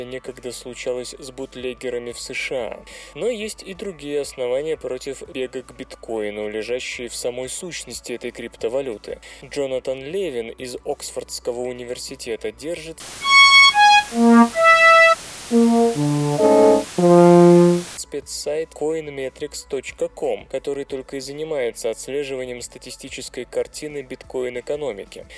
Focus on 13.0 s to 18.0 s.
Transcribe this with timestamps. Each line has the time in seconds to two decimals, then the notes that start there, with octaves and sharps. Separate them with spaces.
13.24 C#6
13.74 G#5
14.14 A#3
14.55 E5
15.52 A#3
15.96 D3
16.39 G#2 A3 C#4 A4 D#5
16.99 F3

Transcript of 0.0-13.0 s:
некогда случалось с бутлегерами в США. Но есть и другие основания против бега к биткоину, лежащие в самой сущности этой криптовалюты. Джонатан Левин из Оксфордского университета держит